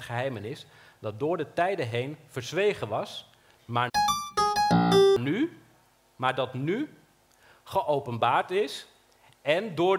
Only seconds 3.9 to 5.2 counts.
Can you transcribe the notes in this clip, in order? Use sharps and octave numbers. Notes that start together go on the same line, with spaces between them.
G#5
D6
G#4
G#5
A#1
G4